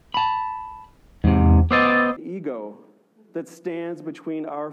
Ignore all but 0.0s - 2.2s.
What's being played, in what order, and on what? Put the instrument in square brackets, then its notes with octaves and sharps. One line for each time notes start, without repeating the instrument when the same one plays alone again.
[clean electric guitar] A5 B5
[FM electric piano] E2 [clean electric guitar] G#2 C3
[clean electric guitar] B3 C5 D#5 [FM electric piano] D6 E6 A6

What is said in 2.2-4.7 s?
ego that stands between our